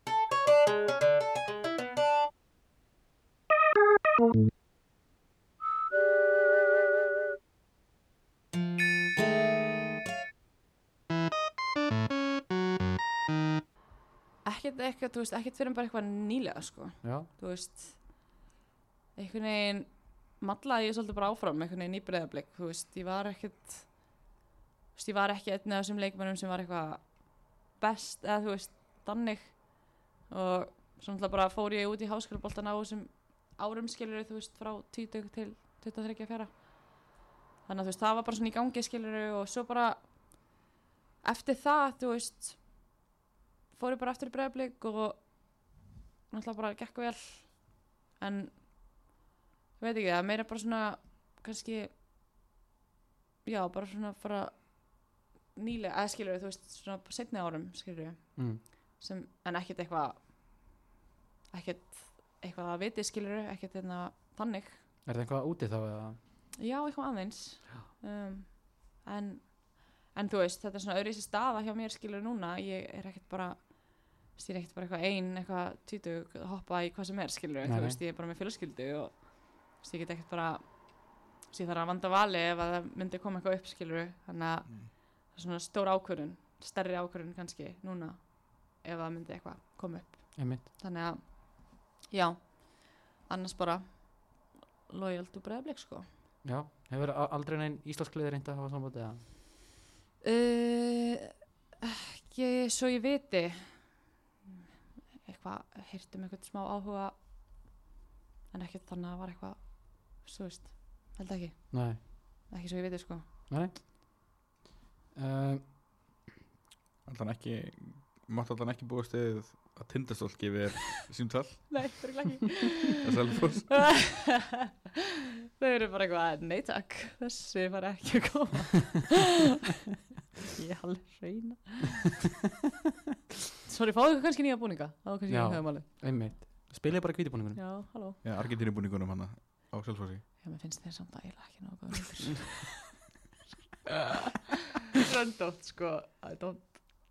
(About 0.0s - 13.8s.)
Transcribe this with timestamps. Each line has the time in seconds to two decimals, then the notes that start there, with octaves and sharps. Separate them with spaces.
0.07 A4
0.31 C#5
0.47 D4
0.67 G#3
0.88 C#4
1.01 D3
1.21 A4
1.35 G#5
1.48 G#3
1.64 E4
1.78 B3
1.97 D4
3.50 D#5
3.75 G#4
4.05 D#5
4.18 A#3
4.34 A2
5.60 D#6 E6
5.92 G4 G#4 D5 F#6
8.53 F3
8.78 A6 C#7 D#7
9.17 D#3 G#3 A3
10.06 C#5 F5
11.10 E3
11.32 D#5
11.58 C6
11.76 D4
11.91 A2
12.10 C#4
12.50 F#3
12.80 F#2
12.99 A#5
13.28 D#3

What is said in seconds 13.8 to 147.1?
ekkert, ekkert, þú veist, ekkert fyrir bara eitthvað nýlega, sko. Já, þú veist einhvern veginn mallaði ég svolítið bara áfram einhvern veginn í breyðablik þú veist, ég var ekkert þú veist, ég var ekki einn af þessum leikmennum sem var eitthvað best eða þú veist, dannig og svo náttúrulega bara fór ég út í háskólaboltan á þessum árum skilur þú veist, frá 20 til 23 fjara þannig að þú veist, það var bara svona í gangi skilur og svo bara eftir það, þú veist fór ég bara eftir í breyðablik og náttúrulega bara gekk vel. En ég veit ekki, það meira bara svona kannski já, bara svona fara nýlega, eða skilur þú veist svona setni árum, skilur mm. sem, en ekkert eitthvað ekkert eitthvað að viti, skilur ekkert einna þannig. Er það eitthvað úti þá eða? Já, eitthvað aðeins. Um, en en þú veist, þetta er svona öðru staða hjá mér skilur núna, ég er ekkert bara er ekkert bara eitthvað ein, eitthvað tvítug að hoppa í hvað sem er skilur Nei, þú veist, ég er bara með fjölskyldu og þú veist, ég get ekkert bara ég þarf að vanda vali ef að það myndi koma eitthvað upp skilur þannig að Mm. Svona stór ákvörun stærri ákvörun kannski núna ef það myndi eitthvað koma upp. Einmitt. Þannig að já, annars bara loyal to breyðablik sko. Já, hefur aldrei neinn íslenskliði reynd að hafa sambandi eða? uh, ekki svo ég viti. Eitthvað heyrtum eitthvað smá áhuga en ekki þannig að það var eitthvað svo veist, held ekki. Nei, ekki svo ég viti sko. Nei um, Allan ekki Mátt allan ekki búast við að tindastól gefi þér símtal? Nei, það er ekki að Selfoss? Þau eru bara eitthvað, nei takk þessi var ekki að koma. Ég er alveg reyna. Sorry, fáðu ykkur kannski nýja búninga? Það var kannski Já. ekki höfum alveg Einmitt. Spilið bara kvítibúningunum já, halló. Já, Argentínu búningunum hana á Selfossi. Já, mér finnst þeir samt að ekki nógu góður Röndótt, sko. I don't